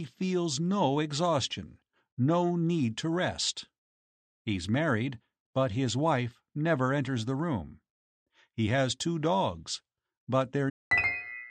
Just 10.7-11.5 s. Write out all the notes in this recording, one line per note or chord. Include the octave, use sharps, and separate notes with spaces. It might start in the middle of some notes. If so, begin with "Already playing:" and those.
B6
D#7
C7